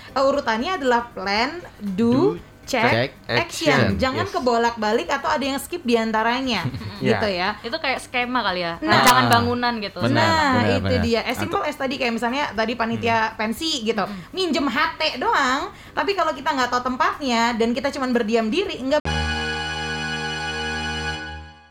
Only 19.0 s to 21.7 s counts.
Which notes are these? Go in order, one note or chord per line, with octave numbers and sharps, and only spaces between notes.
D#2 G#5 F#6